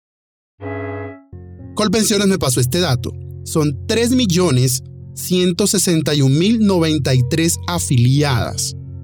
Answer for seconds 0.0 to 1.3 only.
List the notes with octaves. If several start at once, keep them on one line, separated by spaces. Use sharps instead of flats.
G2 C#4 G#4 E5